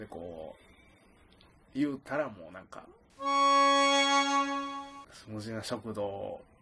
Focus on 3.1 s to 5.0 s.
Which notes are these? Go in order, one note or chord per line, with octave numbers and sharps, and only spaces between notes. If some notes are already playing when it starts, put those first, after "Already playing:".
C#4 C#5 C#6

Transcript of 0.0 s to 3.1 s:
で、こう、言うたらもうなんか、